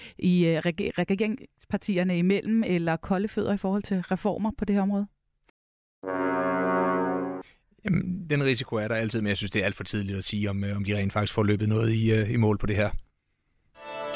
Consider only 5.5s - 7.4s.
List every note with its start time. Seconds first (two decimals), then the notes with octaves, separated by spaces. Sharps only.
6.05 F#2 C3 F#3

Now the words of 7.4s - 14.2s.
Jamen, den risiko er der altid, men jeg synes, det er alt for tidligt at sige, om, øh, om de rent faktisk får løbet noget i, øh, i mål på det her.